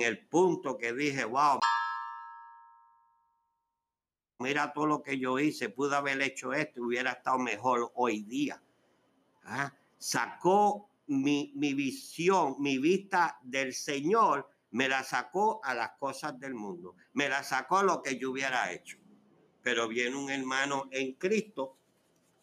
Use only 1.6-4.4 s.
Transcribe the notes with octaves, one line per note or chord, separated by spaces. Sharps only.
A#5 C6 D6 E6 G#6 A6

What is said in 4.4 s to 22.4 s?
mira todo lo que yo hice, pude haber hecho esto hubiera estado mejor hoy día. ¿Ah? Sacó mi, mi visión, mi vista del Señor, me la sacó a las cosas del mundo, me la sacó a lo que yo hubiera hecho. Pero viene un hermano en Cristo